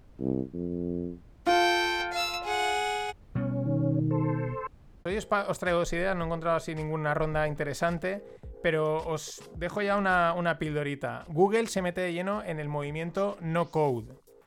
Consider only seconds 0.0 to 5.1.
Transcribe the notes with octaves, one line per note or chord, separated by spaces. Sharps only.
C2
F2
F4 A4 G5
F5 E6
G#4 F#5
B2 G3 B3 C#4
D#3
A4 C5